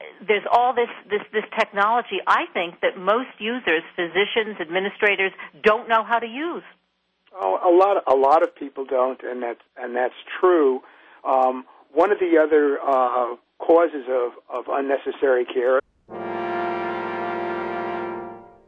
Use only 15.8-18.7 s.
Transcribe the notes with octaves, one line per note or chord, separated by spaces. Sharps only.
A2 F3 G3 A#3 F4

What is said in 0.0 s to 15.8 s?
there's all this this this technology. I think that most users, physicians, administrators, don't know how to use. Oh, a lot a lot of people don't, and that's and that's true. Um, one of the other uh, causes of, of unnecessary care,